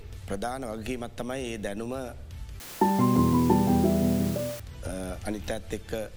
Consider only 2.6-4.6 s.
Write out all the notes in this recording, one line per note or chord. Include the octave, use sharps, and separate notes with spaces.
G3 A5
B2 C6
E2 C6
B2 B5
G3 A5
E2 G5
G3 E5
B2
E2
D5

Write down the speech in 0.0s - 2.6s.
ප්‍රධාන වගකීමත් තමයි ඒ දැනුම